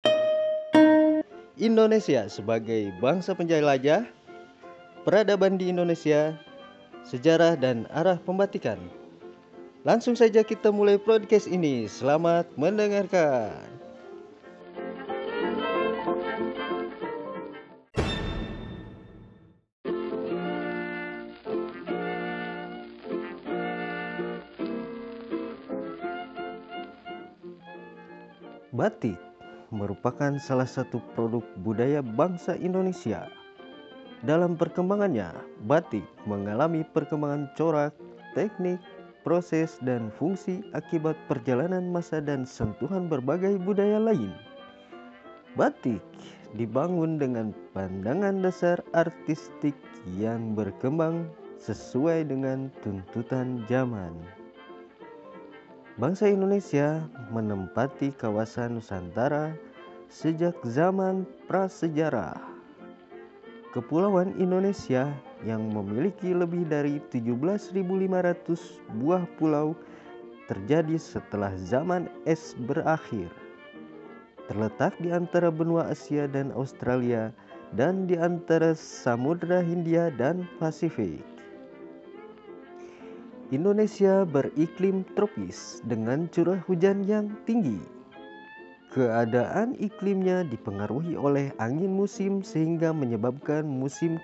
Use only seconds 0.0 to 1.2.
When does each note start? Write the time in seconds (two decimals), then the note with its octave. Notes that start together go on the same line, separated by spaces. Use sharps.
0.05 D#5
0.75 D#4